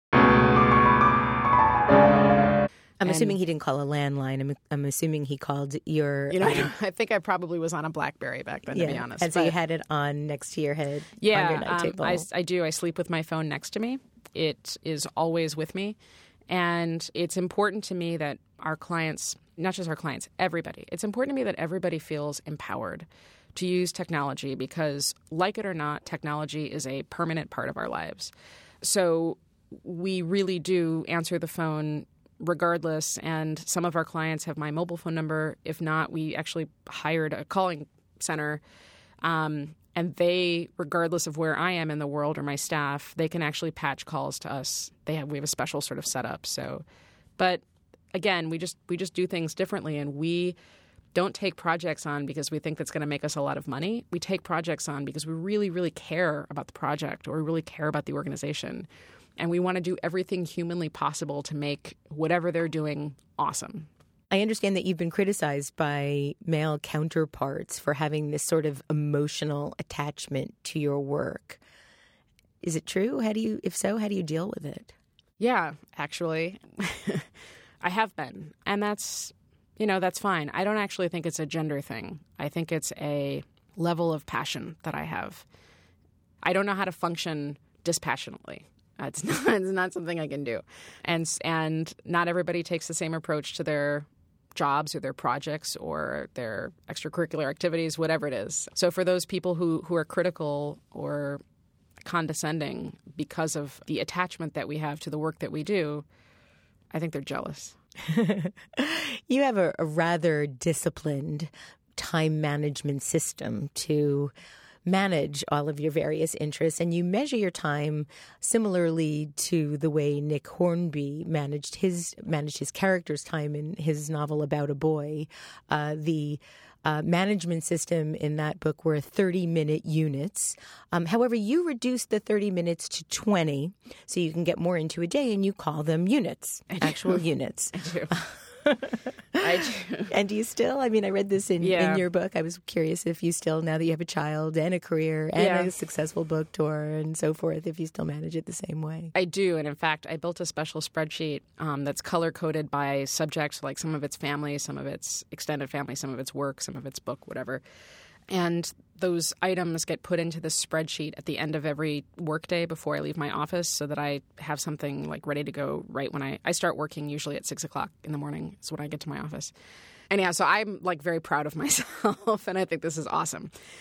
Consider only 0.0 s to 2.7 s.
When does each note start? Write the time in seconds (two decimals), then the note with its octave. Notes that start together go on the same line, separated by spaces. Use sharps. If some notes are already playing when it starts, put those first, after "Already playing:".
0.13 C#2 B2 A3 C#4 C#6
0.56 D6
0.72 C#6
0.86 B5
1.01 D6
1.45 C#6
1.53 B5
1.59 A5
1.75 G#5
1.88 D2 C#3 G#3 C#4 G#4 D5
2.03 F5
2.16 D5
2.29 F5
2.43 D5